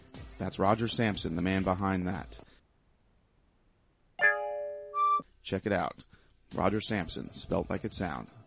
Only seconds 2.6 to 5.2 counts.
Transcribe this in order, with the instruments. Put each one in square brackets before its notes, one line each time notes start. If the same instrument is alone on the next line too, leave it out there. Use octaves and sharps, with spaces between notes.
[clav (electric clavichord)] G#4 D5 F5
[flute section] D6